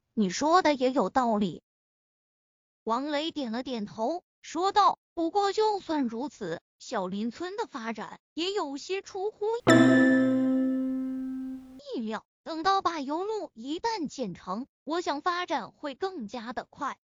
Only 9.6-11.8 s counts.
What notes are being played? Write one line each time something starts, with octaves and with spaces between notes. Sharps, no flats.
B2 C4 E4 A6